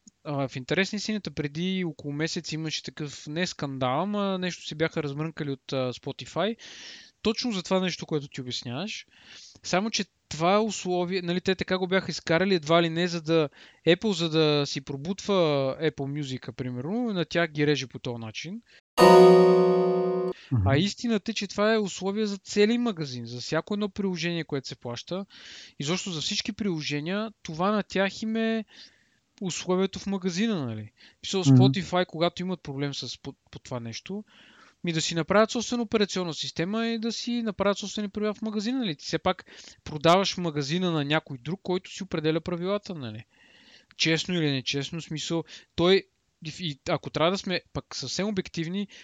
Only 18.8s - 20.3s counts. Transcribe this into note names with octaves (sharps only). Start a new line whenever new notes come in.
F3 F#3 B3 C#4 D#5 A#5